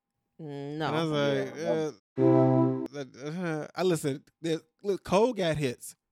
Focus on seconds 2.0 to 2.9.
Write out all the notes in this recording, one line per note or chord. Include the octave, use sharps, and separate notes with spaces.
C3 E4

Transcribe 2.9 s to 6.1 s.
like, uh, uh, I listened. there- Look, Cole got hits,